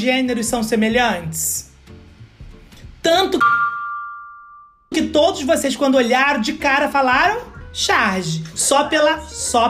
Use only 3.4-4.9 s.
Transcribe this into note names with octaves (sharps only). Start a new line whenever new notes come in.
D6 F6